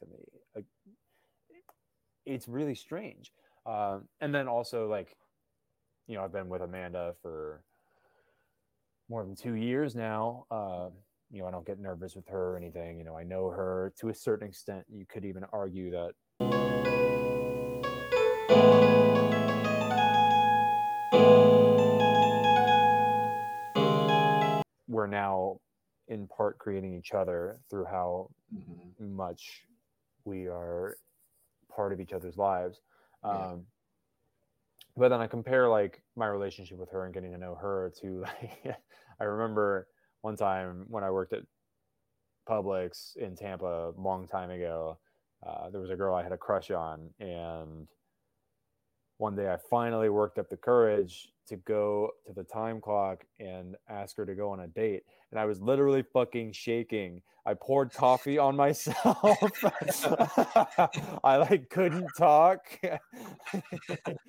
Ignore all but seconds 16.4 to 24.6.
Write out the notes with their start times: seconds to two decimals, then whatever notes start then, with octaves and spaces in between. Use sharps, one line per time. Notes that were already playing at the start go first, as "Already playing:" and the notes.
Already playing: C#2 B2 G#3
16.52 C#5
16.85 B4
17.84 C#5
18.12 B4
18.17 A4
18.49 A2 E3 G#3 B3 B4
18.72 C#5
18.82 B4
19.15 C#5
19.32 E5
19.48 C#5
19.64 D#5
19.81 A5
19.91 F#5
19.98 G#5
20.14 G#5
20.31 G#5
21.12 A2 E3 G#3 B3
21.78 A5
22.00 G#5
22.15 G#5
22.22 A5
22.44 G#5
22.56 F#5
22.67 G#5
23.75 D#2 C#3 G#3
24.08 G#5
24.42 E5